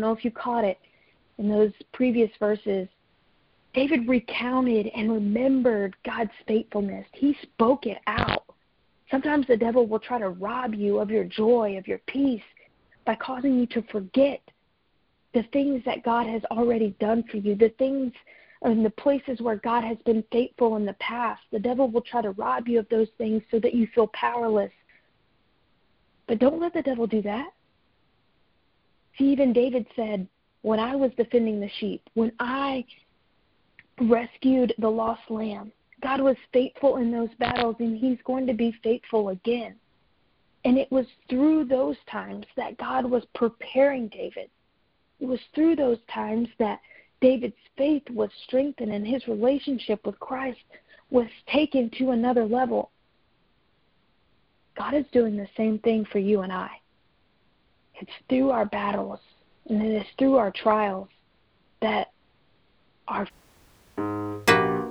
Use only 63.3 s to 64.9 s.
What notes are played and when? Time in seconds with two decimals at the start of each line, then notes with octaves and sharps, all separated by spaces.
63.98 G#2
64.48 A#1 A#3 F#4 G4 B4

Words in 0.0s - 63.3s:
know if you caught it in those previous verses. David recounted and remembered God's faithfulness. He spoke it out. Sometimes the devil will try to rob you of your joy, of your peace, by causing you to forget the things that God has already done for you, the things and the places where God has been faithful in the past. The devil will try to rob you of those things so that you feel powerless. But don't let the devil do that. See, even David said, When I was defending the sheep, when I rescued the lost lamb, God was faithful in those battles, and He's going to be faithful again. And it was through those times that God was preparing David it was through those times that David's faith was strengthened and his relationship with Christ was taken to another level. God is doing the same thing for you and I. It's through our battles and it is through our trials that our